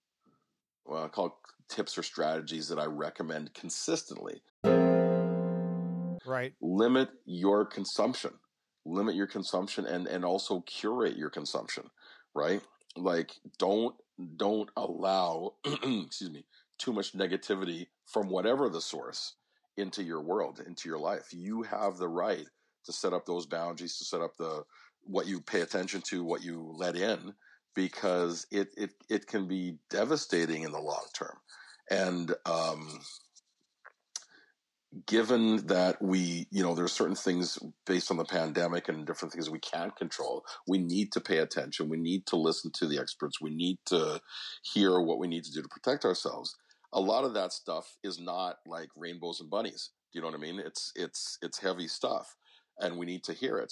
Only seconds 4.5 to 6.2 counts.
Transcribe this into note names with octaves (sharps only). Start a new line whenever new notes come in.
F3 B3 C4 G#4 A#4 E5